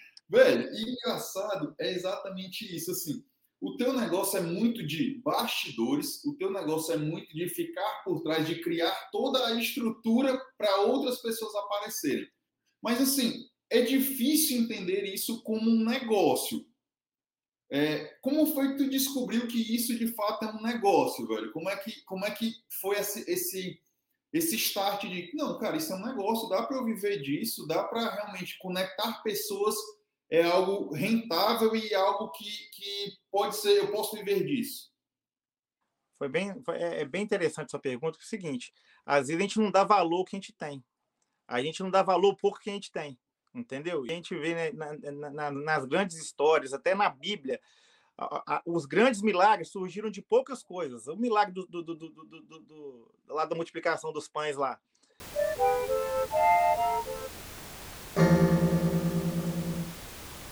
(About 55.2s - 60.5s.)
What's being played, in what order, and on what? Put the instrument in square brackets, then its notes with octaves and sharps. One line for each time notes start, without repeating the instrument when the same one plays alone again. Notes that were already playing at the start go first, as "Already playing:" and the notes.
[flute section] D5 D#5
G#4 B4 G5
A4 C5
D#5 F5 A5
A4 F5 A#5
A4 C5
[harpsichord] A1 D#2 F3 A#4